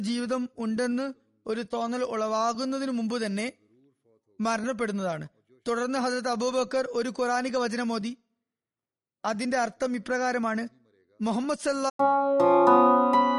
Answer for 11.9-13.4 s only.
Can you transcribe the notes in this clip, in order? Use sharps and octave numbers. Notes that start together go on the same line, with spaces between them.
C#4
F3
B3
B5